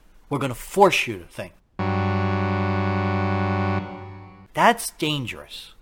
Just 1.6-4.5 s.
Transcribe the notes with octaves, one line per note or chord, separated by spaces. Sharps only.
G2 F#3